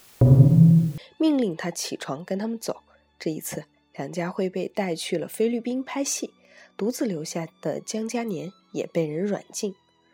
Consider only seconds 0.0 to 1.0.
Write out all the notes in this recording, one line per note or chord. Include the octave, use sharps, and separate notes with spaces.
B2
C#3
D#3
E3
D#3